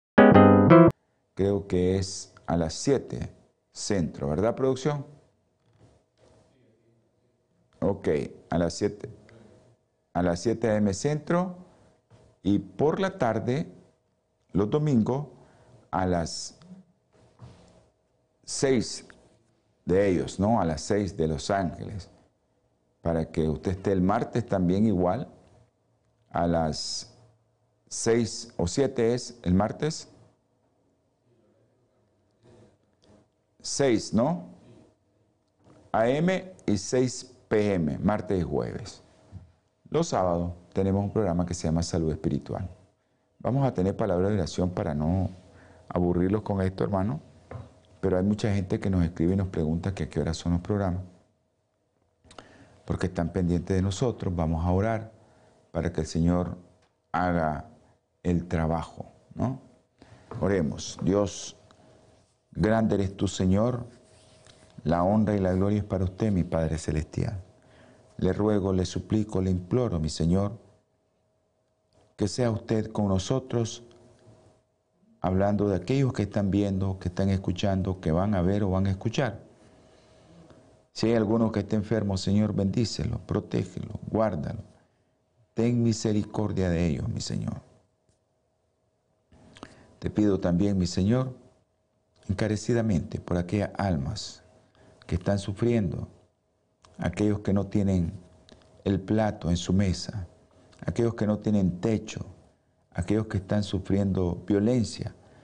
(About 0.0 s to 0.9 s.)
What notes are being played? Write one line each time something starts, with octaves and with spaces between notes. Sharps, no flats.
G#3 B3 C#4 G4
G2 B3 C4 G#4 D#5
E3 F3 E4 C5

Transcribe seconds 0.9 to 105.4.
creo que es a las 7 centro, ¿verdad, producción? Ok, a las 7, a las 7 am centro y por la tarde, los domingos, a las 6 de ellos, ¿no? A las 6 de Los Ángeles para que usted esté el martes también igual, a las 6 o 7 es el martes. 6, ¿no? AM y 6 PM, martes y jueves. Los sábados tenemos un programa que se llama Salud Espiritual. Vamos a tener palabras de oración para no aburrirlos con esto, hermano. Pero hay mucha gente que nos escribe y nos pregunta que a qué hora son los programas porque están pendientes de nosotros. Vamos a orar para que el Señor haga el trabajo, ¿no? Oremos. Dios, grande eres tú, Señor. La honra y la gloria es para usted, mi Padre Celestial. Le ruego, le suplico, le imploro, mi Señor, que sea usted con nosotros, hablando de aquellos que están viendo, que están escuchando, que van a ver o van a escuchar si hay alguno que esté enfermo, Señor, bendícelo, protégelo, guárdalo. Ten misericordia de ellos, mi Señor. Te pido también, mi Señor, encarecidamente por aquellas almas que están sufriendo, aquellos que no tienen el plato en su mesa, aquellos que no tienen techo, aquellos que están sufriendo violencia,